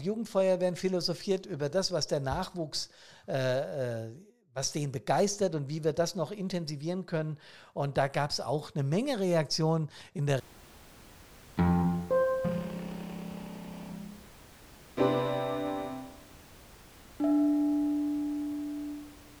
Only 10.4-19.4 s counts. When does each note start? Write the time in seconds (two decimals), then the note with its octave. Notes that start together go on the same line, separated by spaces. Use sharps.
11.59 F2
12.11 C5
12.45 F3 G#3
14.97 C3 B3 C4 D4 G4 B4
17.20 D4 E5